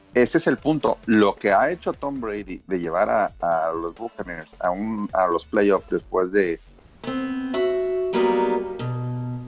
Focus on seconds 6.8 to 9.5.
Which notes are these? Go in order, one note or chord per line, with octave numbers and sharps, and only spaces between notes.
B3 C4
F#4 E5
D#2 F#3 G3 A#3 B3 D#4
B2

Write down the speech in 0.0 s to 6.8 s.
ese es el punto. Lo que ha hecho Tom Brady de llevar a, a los Buccaneers a, un, a los playoffs después de,